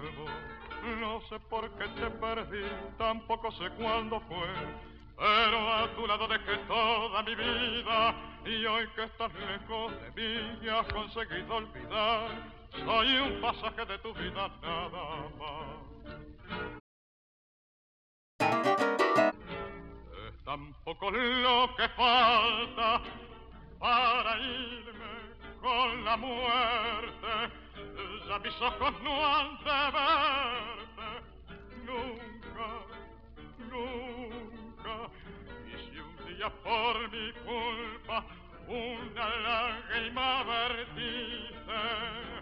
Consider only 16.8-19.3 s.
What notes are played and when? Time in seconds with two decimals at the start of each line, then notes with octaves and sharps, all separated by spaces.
18.40 A2 D#3 A4 G5 G#5 A#5
18.52 G#3 A#3 E4
18.64 G#3 D4 F#4 G4 F5 G5
18.78 G#3 B3 C#4 G4 A#4
18.99 D4 E4 F#4 G4 A#4 B4
19.16 G#3 B3 D#4 E5